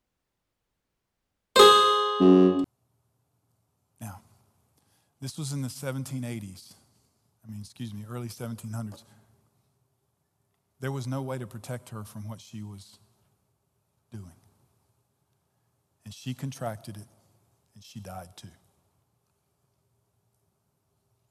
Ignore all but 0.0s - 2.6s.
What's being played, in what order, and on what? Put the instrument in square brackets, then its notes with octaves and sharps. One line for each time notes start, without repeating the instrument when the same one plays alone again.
[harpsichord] G#4 C5
[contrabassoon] F#2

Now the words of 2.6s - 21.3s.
Now, This was in the 1780s. I mean, excuse me, early 1700s. There was no way to protect her from what she was doing. And she contracted it, and she died too.